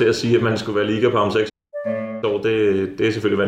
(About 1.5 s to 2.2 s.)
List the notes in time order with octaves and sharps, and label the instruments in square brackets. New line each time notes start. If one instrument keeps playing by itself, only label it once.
[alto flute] D5
[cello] A2 [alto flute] C#5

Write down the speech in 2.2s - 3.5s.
år, det, det er selvfølgelig